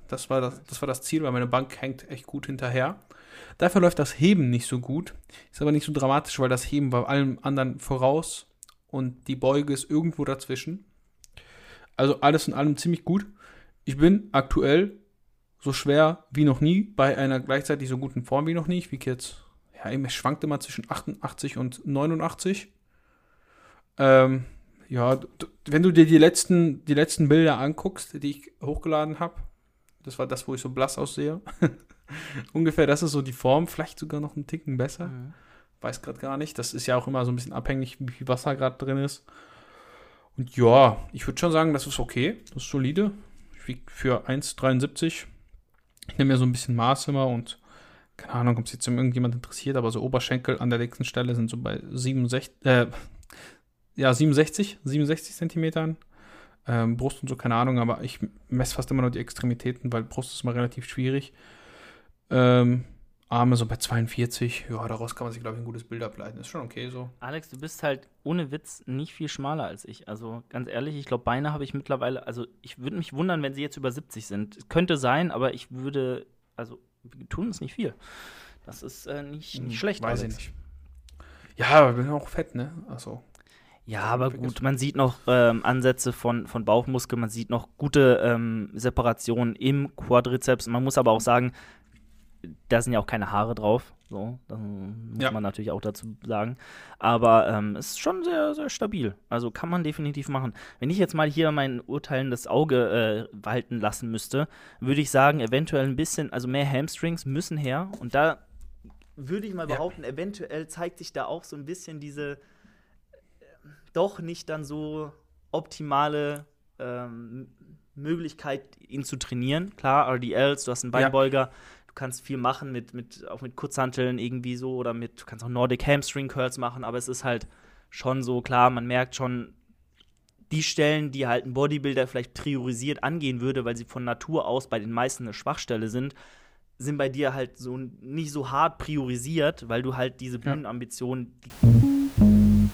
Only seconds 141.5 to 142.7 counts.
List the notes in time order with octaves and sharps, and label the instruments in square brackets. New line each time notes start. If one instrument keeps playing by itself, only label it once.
[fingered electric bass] G1 A#2 A3 A#3
C#4
G1 G#3